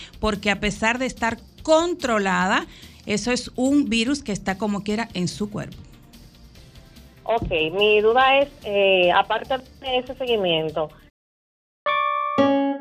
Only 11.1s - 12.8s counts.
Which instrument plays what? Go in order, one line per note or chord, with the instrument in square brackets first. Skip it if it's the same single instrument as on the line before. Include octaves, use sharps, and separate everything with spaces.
[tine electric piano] D5 C#6 D6
[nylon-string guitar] C#4